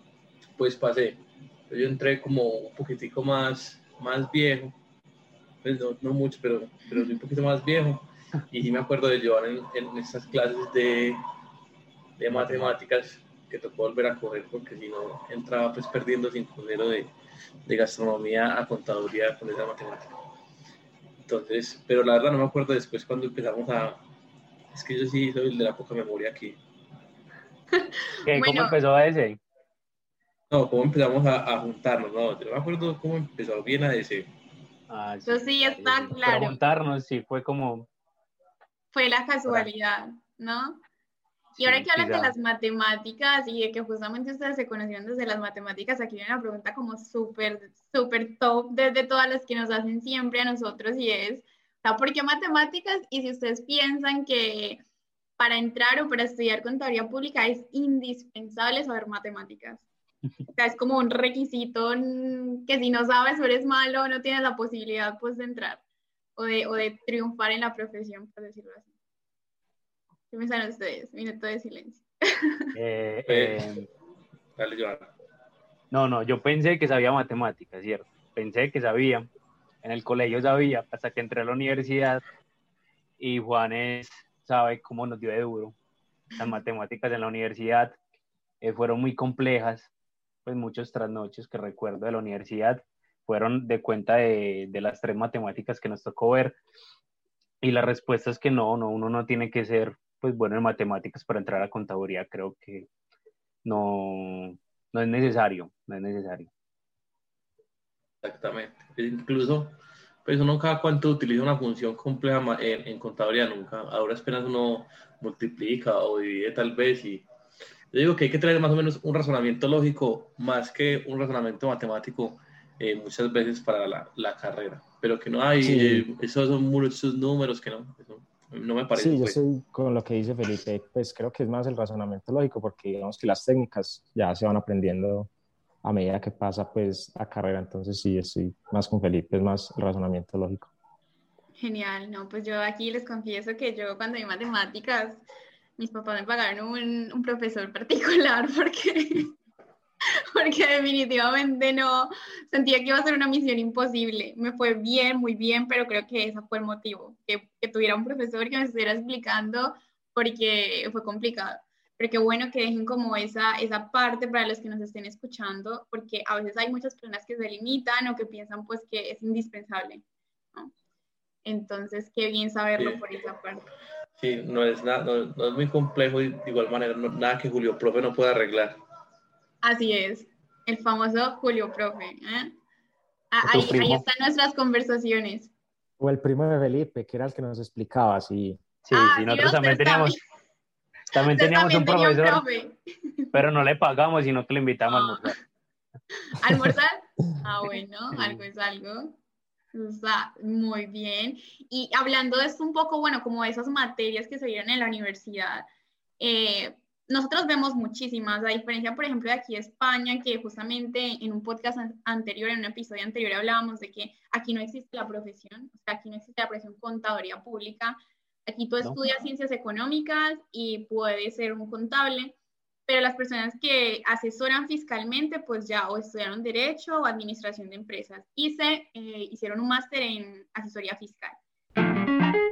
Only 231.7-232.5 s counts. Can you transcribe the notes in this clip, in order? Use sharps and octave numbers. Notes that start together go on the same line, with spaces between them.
A#2 D#3 F3 A3
A#2 G3
C#4
F3 D4 A#5
G#4